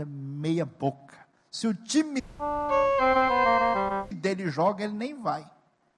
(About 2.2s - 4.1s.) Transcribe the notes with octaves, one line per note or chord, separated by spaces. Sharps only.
D4
C#5
C4 C5
C4
B3
A#3
A#3
G3
G3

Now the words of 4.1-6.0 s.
dele joga, ele nem vai.